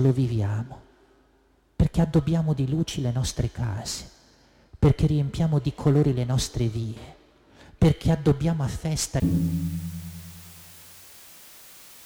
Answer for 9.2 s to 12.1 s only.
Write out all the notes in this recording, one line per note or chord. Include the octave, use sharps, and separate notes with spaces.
F2 E3 C#4